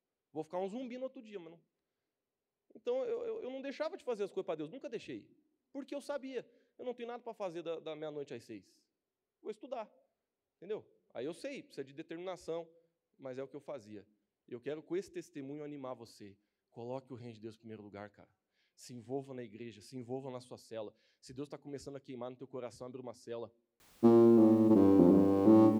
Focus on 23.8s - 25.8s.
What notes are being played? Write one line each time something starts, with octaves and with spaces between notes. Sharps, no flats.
A#2
A2
A2
G2
F2
G2
A2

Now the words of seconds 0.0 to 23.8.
Vou ficar um zumbi no outro dia, mas não. Então eu, eu, eu não deixava de fazer as coisas para Deus, nunca deixei. Porque eu sabia, eu não tenho nada para fazer da, da meia-noite às seis. Vou estudar. Entendeu? Aí eu sei, precisa de determinação, mas é o que eu fazia. Eu quero com esse testemunho animar você. Coloque o reino de Deus em primeiro lugar, cara. Se envolva na igreja, se envolva na sua cela. Se Deus está começando a queimar no teu coração, abre uma cela.